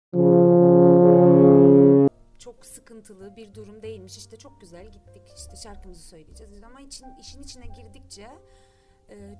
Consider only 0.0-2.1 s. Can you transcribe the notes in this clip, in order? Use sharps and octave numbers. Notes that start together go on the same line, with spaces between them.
C#3 F3
C#3
C#3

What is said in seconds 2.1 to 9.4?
çok sıkıntılı bir durum değilmiş. İşte çok güzel gittik işte şarkımızı söyleyeceğiz ama için, işin içine girdikçe e,